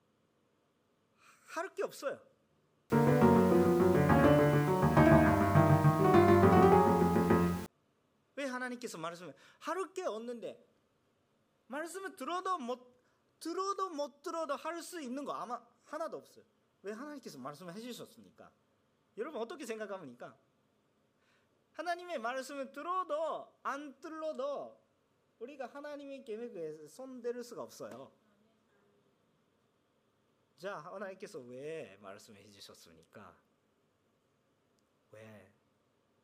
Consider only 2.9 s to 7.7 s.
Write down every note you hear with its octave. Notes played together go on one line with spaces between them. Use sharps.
D3 A#3
D3 B3
F#2 A#3
F#2
F3 B3
F3
F#2
D3
D#2 C#4
D3 D4
D3
D3
F#3
D#2
D#2 D#4
E4
D#2 D#4
G2
G2
D#3 E4
D#3
D#3
G3 F#4
G2 F4
G2 F4
F2 G4
F#4
F2
G4
F#3 G#4
F2
F2
F2
F2